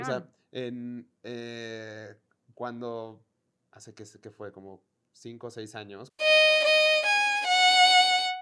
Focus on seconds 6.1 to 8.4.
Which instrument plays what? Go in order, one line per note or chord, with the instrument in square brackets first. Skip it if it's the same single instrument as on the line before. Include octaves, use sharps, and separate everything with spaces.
[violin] D#5
D#5
G#5
F#5